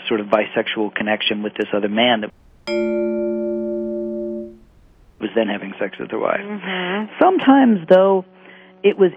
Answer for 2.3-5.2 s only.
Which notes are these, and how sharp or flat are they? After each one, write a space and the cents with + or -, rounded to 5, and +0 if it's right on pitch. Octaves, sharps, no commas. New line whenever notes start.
A3 +0 F4 +0 D5 +0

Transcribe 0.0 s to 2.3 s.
sort of bisexual connection with this other man that